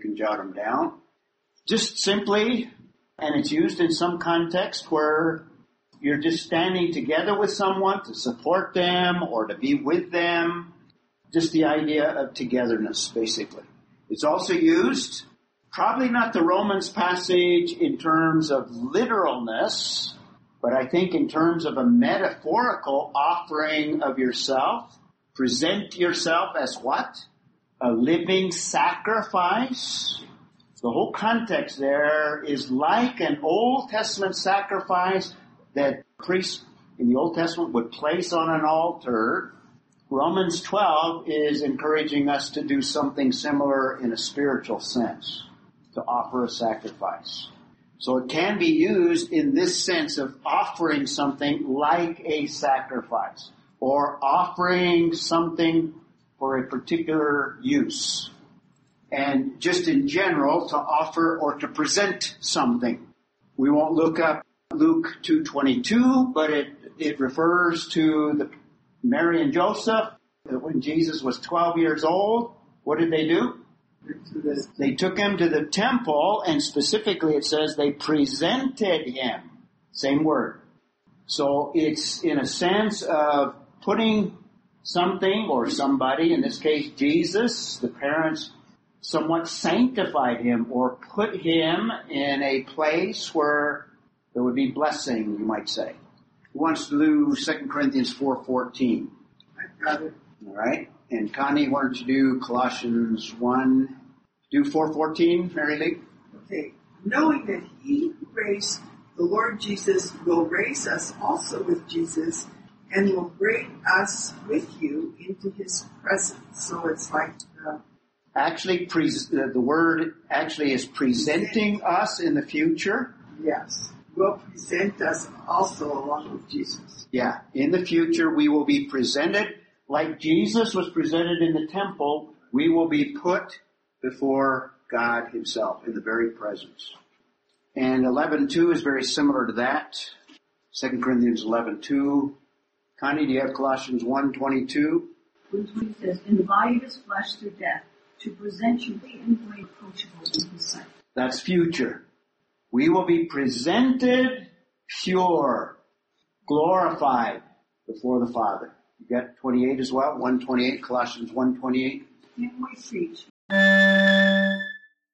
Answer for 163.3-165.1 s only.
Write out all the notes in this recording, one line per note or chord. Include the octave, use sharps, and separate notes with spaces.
G3 A6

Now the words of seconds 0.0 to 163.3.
can jot them down. Just simply, and it's used in some context where you're just standing together with someone to support them or to be with them. Just the idea of togetherness, basically. It's also used, probably not the Romans passage in terms of literalness, but I think in terms of a metaphorical offering of yourself, present yourself as what? A living sacrifice. The whole context there is like an Old Testament sacrifice that priests in the Old Testament would place on an altar. Romans 12 is encouraging us to do something similar in a spiritual sense, to offer a sacrifice. So it can be used in this sense of offering something like a sacrifice or offering something for a particular use. And just in general, to offer or to present something. We won't look up Luke 2.22, but it, it refers to the Mary and Joseph, when Jesus was 12 years old, what did they do? They took him to the temple and specifically it says they presented him. Same word. So it's in a sense of putting something or somebody, in this case Jesus, the parents somewhat sanctified him or put him in a place where there would be blessing, you might say. Who wants to do 2 Corinthians 4.14? I've got it. Alright? And Connie, why don't you do Colossians 1, do 414, Mary Lee? Okay. Knowing that he who raised the Lord Jesus will raise us also with Jesus and will bring us with you into his presence. So it's like, uh, Actually, pre- the uh, the word actually is presenting us in the future. yes, will present us also along with Jesus. Yeah, in the future we will be presented like Jesus was presented in the temple. We will be put before God Himself in the very presence. And 11.2 is very similar to that. 2 Corinthians 11.2. Connie, do you have Colossians 1.22? Verse 20 says, In the body of his flesh through death, to present you and approachable in his sight. That's future. We will be presented pure, glorified before the Father. You got 28 as well? 128, Colossians 128. Him we preach,